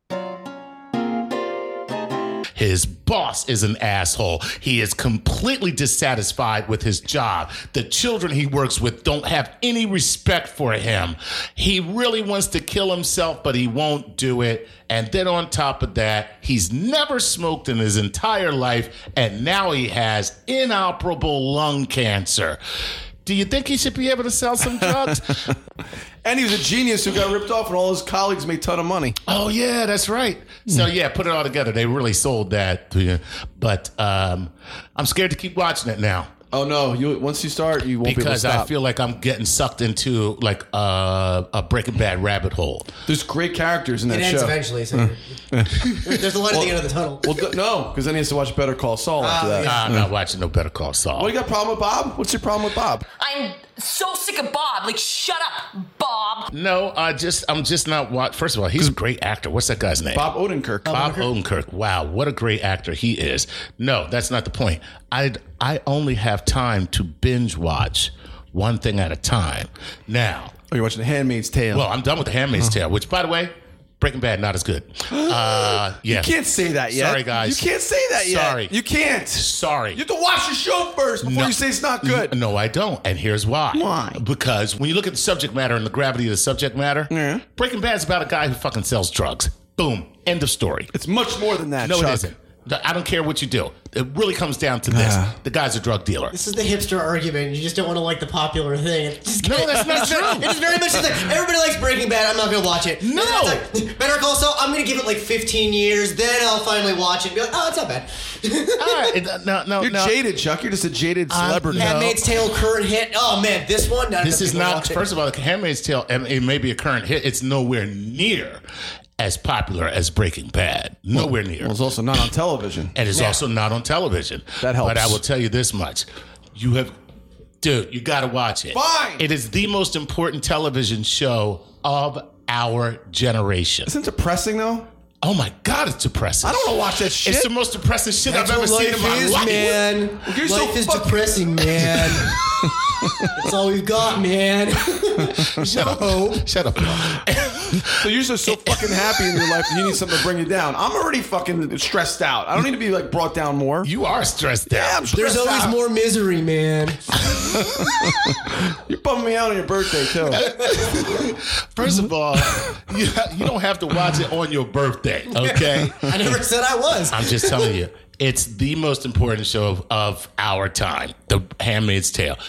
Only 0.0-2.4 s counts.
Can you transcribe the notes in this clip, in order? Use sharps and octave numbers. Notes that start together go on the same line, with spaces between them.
F#3 F4 D5
C#4
A#3 C4 C#4 F4 G#4 A#4
F4 G4 A#4 C5 D5 F5
A3 B3 D#4 G#4 D#5 A5
A3 C4 E4 F4 G4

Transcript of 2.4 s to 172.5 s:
His boss is an asshole. He is completely dissatisfied with his job. The children he works with don't have any respect for him. He really wants to kill himself, but he won't do it. And then on top of that, he's never smoked in his entire life, and now he has inoperable lung cancer. Do you think he should be able to sell some drugs? And he was a genius who got ripped off, and all his colleagues made a ton of money. Oh yeah, that's right. So yeah, put it all together. They really sold that to you. But um, I'm scared to keep watching it now Oh no! You once you start, you won't be able to because I feel like I'm getting sucked into like uh, a Breaking Bad rabbit hole. There's great characters in that It ends show. eventually. So there's a light at the end of the tunnel. Well, th- no, because then he has to watch Better Call Saul after that. Nah, I'm not watching no Better Call Saul. Well, you got a problem with Bob? What's your problem with Bob? I'm so sick of Bob. Like, shut up, Bob. no, I just I'm just not what. First of all, he's a great actor. What's that guy's name? Bob Odenkirk. Bob Odenkirk. Wow, what a great actor he is. No, that's not the point. I I only have time to binge watch one thing at a time. Now, Oh, you're watching The Handmaid's Tale. well, I'm done with The Handmaid's uh-huh. Tale, which, by the way, Breaking Bad not as good. Uh, yeah, you can't say that yet. Sorry, guys. You can't say that yet. Sorry. You can't. Sorry. You have to watch the show first before No. you say it's not good. No, I don't. And here's why. Why? Because when you look at the subject matter and the gravity of the subject matter, Yeah. Breaking Bad's about a guy who fucking sells drugs. Boom. End of story. It's much more than that. No, Chuck. it isn't. I don't care what you do. It really comes down to this. Ah. The guy's a drug dealer. This is the hipster argument. You just don't want to like the popular thing. It's just, No, that's not true. It's very much just like everybody likes Breaking Bad. I'm not going to watch it. No. It's like, Better Call Saul. I'm going to give it like 15 years. Then I'll finally watch it. And be like, oh, it's not bad. All right. it- No, no, You're no. jaded, Chuck. You're just a jaded I'm- celebrity. No. Handmaid's Tale current hit. Oh man, this one. Not This enough is people not, watch it. first of all, Handmaid's Tale, and it may be a current hit. It's nowhere near as popular as Breaking Bad. Nowhere near. Well, it's also not on television. and it's also not on television. That helps. But I will tell you this much: you have, dude, you got to watch it. Fine. It is the most important television show of our generation. Isn't it depressing though? Oh my god, it's depressing. I don't want to watch that shit. It's the most depressing shit That's I've ever seen in my is, life. man. You're so life is fucking- depressing, man. That's all we've got, man. Shut up. Shut up. So you're just so fucking happy in your life that you need something to bring you down. I'm already fucking stressed out. I don't need to be like brought down more. You are stressed out. Yeah, I'm stressed There's always out. more misery, man. You're bumming me out on your birthday too. First of all, you, you don't have to watch it on your birthday, okay? I never said I was. I'm just telling you. It's the most important show of, of our time, The Handmaid's Tale.